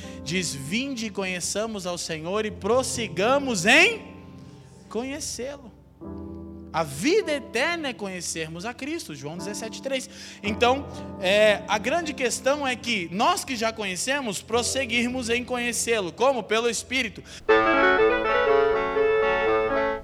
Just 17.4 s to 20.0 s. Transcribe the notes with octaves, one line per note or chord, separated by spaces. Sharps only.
A2 A4
E4
A3 C#4
F#4
A2 A4
B4
A3 C#4 A4
B4
C#3 A4
F#3 A3 C#4
C#3 A4
F#3 A3 C#4
A2
A3 C#4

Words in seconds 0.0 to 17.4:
Diz: Vinde e conheçamos ao Senhor e prossigamos em conhecê-lo. A vida eterna é conhecermos a Cristo, João 17,3. Então, é, a grande questão é que nós que já conhecemos, prosseguirmos em conhecê-lo. Como? Pelo Espírito.